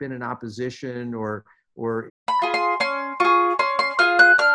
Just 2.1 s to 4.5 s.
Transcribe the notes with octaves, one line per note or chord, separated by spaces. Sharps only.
B5
F4 G#4
C6
C#4 C6
F4 G#4 C#6
C#4 C6
C6
F4 G#4 F6
F#6
D4 F6